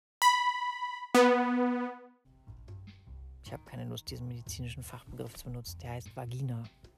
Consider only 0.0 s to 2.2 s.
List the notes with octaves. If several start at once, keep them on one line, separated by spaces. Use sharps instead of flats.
B5
B3